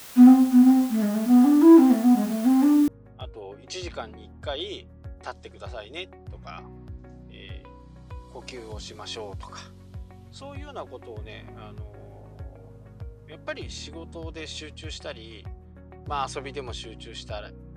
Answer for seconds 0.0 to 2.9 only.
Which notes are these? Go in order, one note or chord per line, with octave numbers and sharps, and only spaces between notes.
B3
C4
B3
C4
A3
G#3
A3
B3
D4
E4
C4
A3
B3
G#3
A3
C4
D4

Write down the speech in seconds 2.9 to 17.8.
あと1時間に1回立 ってくださいね。とか、えー、呼吸をしましょうとか。そういうようなことをね、あのー、やっぱり仕事で集中したり、まあ、遊びでも集中した